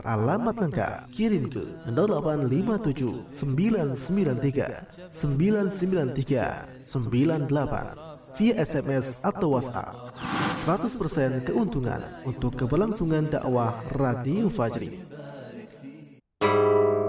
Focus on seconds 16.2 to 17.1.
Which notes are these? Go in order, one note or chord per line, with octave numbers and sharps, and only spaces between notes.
G#2 G3 E4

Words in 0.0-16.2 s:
alamat lengkap kirim ke 0857 993 993 98 via SMS atau WhatsApp 100% keuntungan untuk keberlangsungan dakwah Radio Fajri.